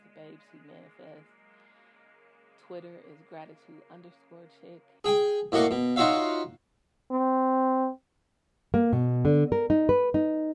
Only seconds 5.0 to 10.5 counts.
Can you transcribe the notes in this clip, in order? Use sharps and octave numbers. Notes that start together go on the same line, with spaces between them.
G#4 G5 G#5
A2 A#3 F#4 D#5 C#6 D6
B2
D#4 F4 F#4 C#5 E5 F5
C4
A#3
B2
D3
A#4
D#4
B4
D#4